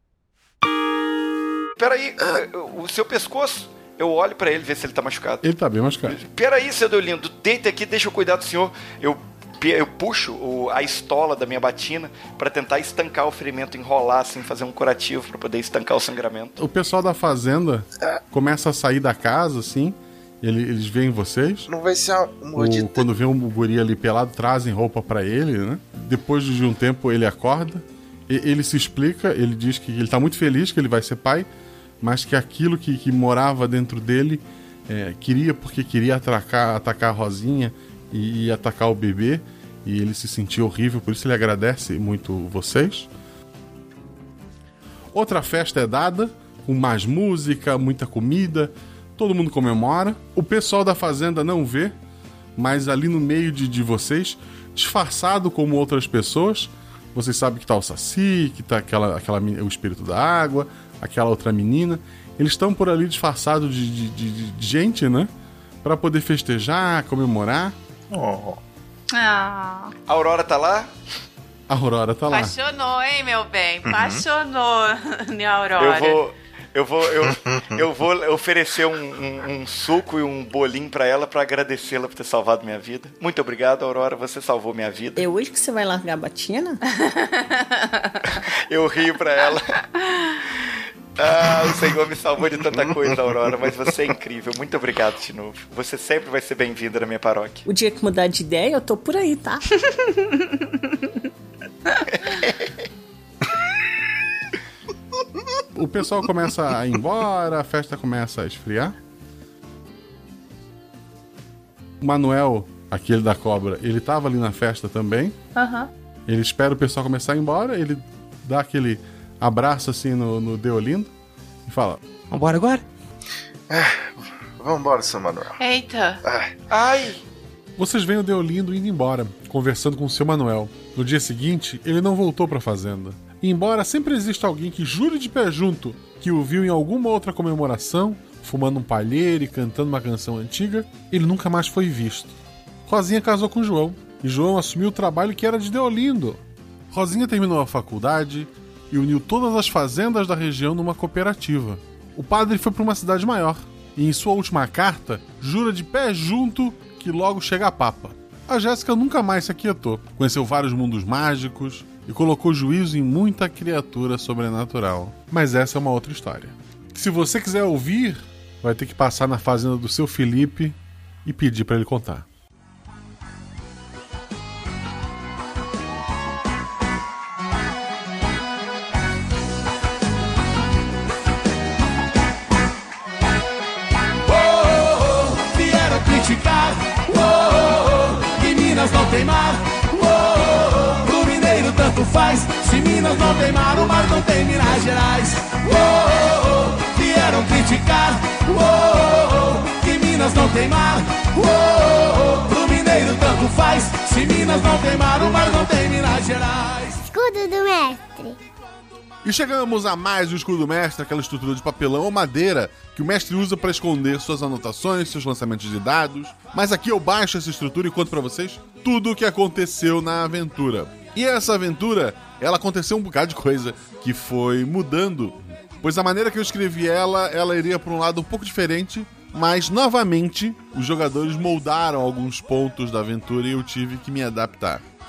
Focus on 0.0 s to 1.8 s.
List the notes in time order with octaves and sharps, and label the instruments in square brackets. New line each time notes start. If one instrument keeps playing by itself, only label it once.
[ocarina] D#4 [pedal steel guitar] G#4 A#4 D6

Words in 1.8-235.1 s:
Peraí, o seu pescoço. Eu olho pra ele, ver se ele tá machucado. Ele tá bem machucado. Peraí, seu Deolindo, deita aqui, deixa eu cuidar do senhor. Eu, eu puxo o- a estola da minha batina pra tentar estancar o ferimento, enrolar assim, fazer um curativo pra poder estancar o sangramento. O pessoal da fazenda começa a sair da casa, assim. ele- eles veem vocês. Não vai ser uma mordida. quando vê um guri ali pelado, trazem roupa pra ele, né? Depois de um tempo ele acorda. e- ele se explica, ele diz que ele tá muito feliz que ele vai ser pai, mas que aquilo que, que morava dentro dele é, queria porque queria atacar, atacar a Rosinha e, atacar o bebê. E ele se sentiu horrível, por isso ele agradece muito vocês. Outra festa é dada, com mais música, muita comida, todo mundo comemora. O pessoal da fazenda não vê, mas ali no meio de, de vocês, disfarçado como outras pessoas, vocês sabem que tá o Saci, que tá aquela, aquela, o espírito da água, aquela outra menina. Eles estão por ali disfarçados de, de, de- de gente, né? Pra poder festejar, comemorar. Ah, A Aurora tá lá? A Aurora tá lá. apaixonou, hein, meu bem? Uhum. Apaixonou, minha Aurora. Eu vou. Eu vou, eu, eu vou oferecer um, um- um suco e um bolinho pra ela pra agradecê-la por ter salvado minha vida. Muito obrigado, Aurora. Você salvou minha vida. É hoje que você vai largar a batina? Eu rio pra ela. Ah, o Senhor me salvou de tanta coisa, Aurora, mas você é incrível. Muito obrigado de novo. Você sempre vai ser bem-vinda na minha paróquia. O dia que mudar de ideia, eu tô por aí, tá? O pessoal começa a ir embora, a festa começa a esfriar. O Manuel, aquele da cobra, ele tava ali na festa também. Aham. Ele espera o pessoal começar a ir embora, ele dá aquele abraço assim no, no Deolindo e fala: Vambora agora? Vambora, seu Manuel. Eita. Ai! Vocês veem o Deolindo indo embora, conversando com o seu Manuel. No dia seguinte, ele não voltou pra fazenda. E embora sempre exista alguém que jure de pé junto que o viu em alguma outra comemoração, fumando um palheiro e cantando uma canção antiga, ele nunca mais foi visto. Rosinha casou com João, e João assumiu o trabalho que era de Deolindo. Rosinha terminou a faculdade e uniu todas as fazendas da região numa cooperativa. O padre foi para uma cidade maior e, em sua última carta, jura de pé junto que logo chega a Papa. A Jéssica nunca mais se aquietou, conheceu vários mundos mágicos e colocou juízo em muita criatura sobrenatural. Mas essa é uma outra história. Se você quiser ouvir, vai ter que passar na fazenda do seu Felipe e pedir para ele contar. Tem mar. Oh, oh, oh, pro mineiro tanto faz. Se Minas não tem mar, o mar não tem Minas Gerais. Oh, oh, oh, vieram criticar. Oh, oh, oh, que Minas não tem mar. Oh, oh, oh, pro mineiro tanto faz. Se Minas não tem mar, o mar não tem Minas Gerais. Escudo do mestre. E chegamos a mais um escudo mestre, aquela estrutura de papelão ou madeira que o mestre usa para esconder suas anotações, seus lançamentos de dados. Mas aqui eu baixo essa estrutura e conto para vocês tudo o que aconteceu na aventura. E essa aventura, ela aconteceu um bocado de coisa que foi mudando, pois a maneira que eu escrevi ela, ela iria para um lado um pouco diferente, mas novamente os jogadores moldaram alguns pontos da aventura e eu tive que me adaptar.